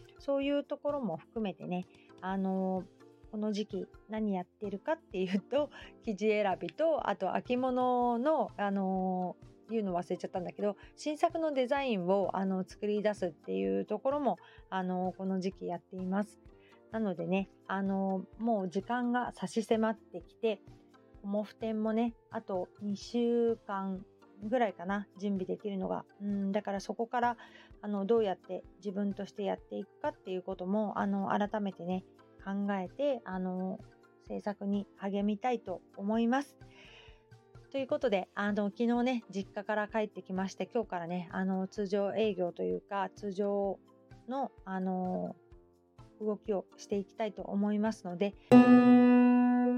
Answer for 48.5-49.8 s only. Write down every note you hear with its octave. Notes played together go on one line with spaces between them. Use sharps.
B3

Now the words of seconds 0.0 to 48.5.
そういうところも含めてねあのこの時期何やってるかっていうと生地選びとあと秋物のあの言うの忘れちゃったんだけど新作のデザインをあの作り出すっていうところもあのこの時期やっています。なのでねあのもう時間が差し迫ってきて コモフ展もねあと2週間 ぐらいかな準備できるのがうんだからそこからあのどうやって自分としてやっていくかっていうこともあの改めてね考えてあの制作に励みたいと思います。ということで、あの、昨日ね、実家から帰ってきまして、今日からね、あの、通常営業というか、通常の、あの、動きをしていきたいと思いますので、